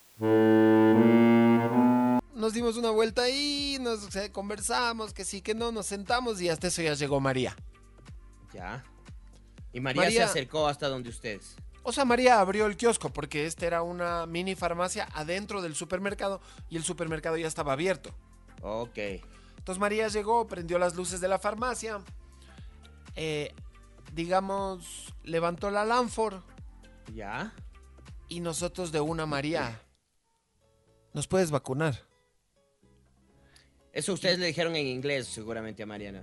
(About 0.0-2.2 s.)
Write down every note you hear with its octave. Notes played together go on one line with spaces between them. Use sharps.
A2
A#2
A#2
B2